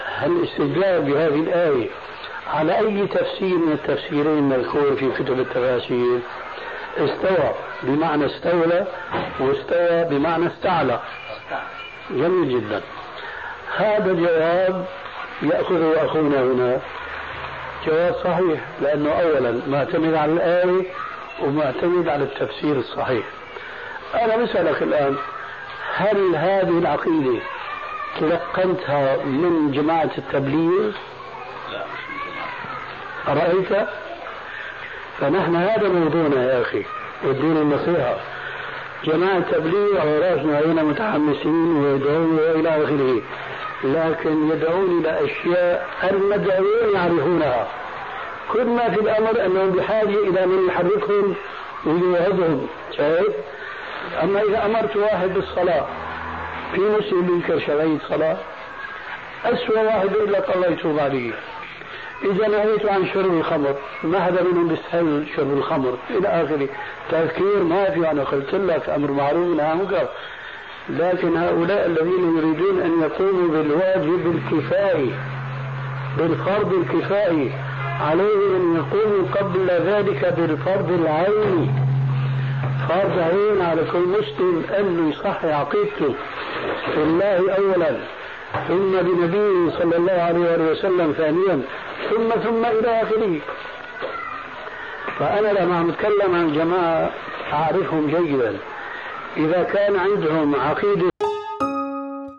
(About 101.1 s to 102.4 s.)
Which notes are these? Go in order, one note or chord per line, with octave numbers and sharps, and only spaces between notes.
G#4 A5
C#4 D#6